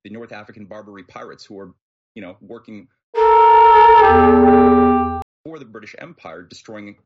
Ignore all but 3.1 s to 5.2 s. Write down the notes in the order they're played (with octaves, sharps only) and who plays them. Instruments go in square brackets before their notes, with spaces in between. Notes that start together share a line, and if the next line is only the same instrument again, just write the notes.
[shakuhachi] A4 [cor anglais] A#4
[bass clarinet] E2 [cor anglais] G4
[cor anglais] G4